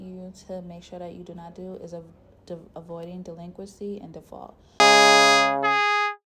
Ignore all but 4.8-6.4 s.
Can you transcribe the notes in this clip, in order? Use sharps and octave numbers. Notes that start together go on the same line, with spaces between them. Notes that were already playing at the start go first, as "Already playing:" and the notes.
Already playing: C#3 G#3 G#4
G#4